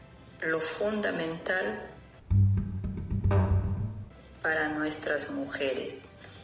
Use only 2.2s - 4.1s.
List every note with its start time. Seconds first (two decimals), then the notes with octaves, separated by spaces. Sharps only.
2.30 G2
2.57 F#2
2.84 F#2
2.97 F#2
3.10 G2
3.24 F#2
3.31 G2
3.37 F#2
3.50 F#2
3.64 G2
3.77 A2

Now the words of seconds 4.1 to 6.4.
para nuestras mujeres